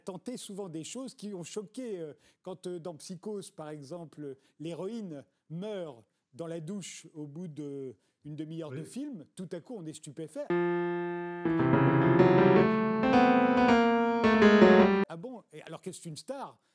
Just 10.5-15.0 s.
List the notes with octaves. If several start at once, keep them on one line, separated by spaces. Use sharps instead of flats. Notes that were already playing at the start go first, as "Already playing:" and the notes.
Already playing: F3
E3
C3
C#3
E3
F3
F#3
G3
A3
C4
B3
B3
A#3
A3
A3
G#3
F#3
G3